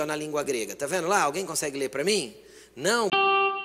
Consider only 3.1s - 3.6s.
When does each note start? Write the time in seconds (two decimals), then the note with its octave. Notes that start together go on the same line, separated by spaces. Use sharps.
3.13 G4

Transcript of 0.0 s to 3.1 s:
na língua grega. Tá vendo lá? Alguém consegue ler para mim? Não,